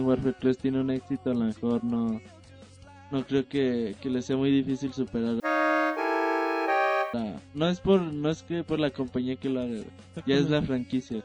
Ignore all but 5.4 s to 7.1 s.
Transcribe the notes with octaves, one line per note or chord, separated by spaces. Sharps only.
D#4 C#5 D#5 F5
E4 G4 A4 A#4 G#5
G4 C#5 D#5 G5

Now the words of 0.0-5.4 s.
Warfare 3 tiene un éxito, a lo mejor no no creo que, que le sea muy difícil superar